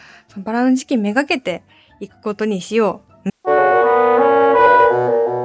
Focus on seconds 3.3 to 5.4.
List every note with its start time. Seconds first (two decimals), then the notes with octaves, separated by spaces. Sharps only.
3.46 D3 F#4
3.58 C#3
3.70 A#2
3.83 B3
4.18 C#4
4.54 A#2 B4
4.66 G2
4.78 A#2
4.90 B2
5.08 A#2
5.26 B2